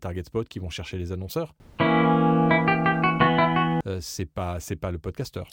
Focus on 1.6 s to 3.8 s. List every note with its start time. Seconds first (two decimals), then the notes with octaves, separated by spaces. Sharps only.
1.80 E3 A#3 C#4 E4
2.51 E4
2.68 G4
2.86 G4
3.04 F#4
3.20 E3 B3 F#4
3.38 E4
3.56 F#4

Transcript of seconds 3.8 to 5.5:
Euh, c'est pas, pas le podcasteur.